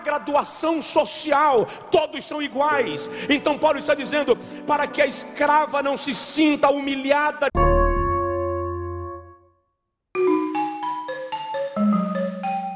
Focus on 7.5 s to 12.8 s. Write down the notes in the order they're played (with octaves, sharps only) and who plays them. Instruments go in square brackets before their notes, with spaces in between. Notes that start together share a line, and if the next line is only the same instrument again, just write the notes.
[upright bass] D#1 A3 [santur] F4 C#5
[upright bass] F2
[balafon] F#4
D#4
G#5
B5
C5
A5
C#5
G#3
F#3
C#5
G5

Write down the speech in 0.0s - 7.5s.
graduação social, todos são iguais. Então Paulo está dizendo: para que a escrava não se sinta humilhada